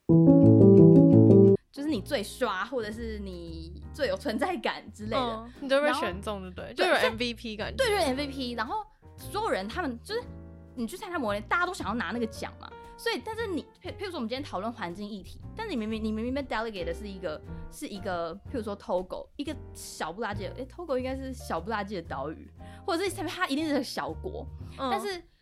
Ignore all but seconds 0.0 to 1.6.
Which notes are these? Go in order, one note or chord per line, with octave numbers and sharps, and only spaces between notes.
E3
C#4
A2
G3
E3
C#4
A2
G3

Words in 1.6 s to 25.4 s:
就是你最刷，或者是你最有存在感之类的，嗯、你都会选中的对，就有 MVP 感觉，对，就是 MVP，然后 所有人他们就是你去参加模联，大家都想要拿那个奖嘛。所以，但是你，譬譬如说，我们今天讨论环境议题，但是你明明你明明被 delegate 的是一个是一个，譬如说 Togo，一个小不拉几的，哎、欸，Togo 应该是小不拉几的岛屿，或者是它一定是个小国，嗯、但是